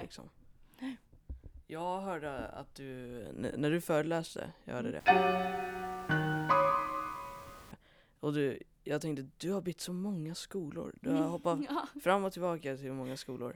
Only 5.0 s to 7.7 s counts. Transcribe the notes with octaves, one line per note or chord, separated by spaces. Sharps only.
F#3 G4 F#5 A6 D#7
D#3 F#6
C#5 B5 C6 D6 D#6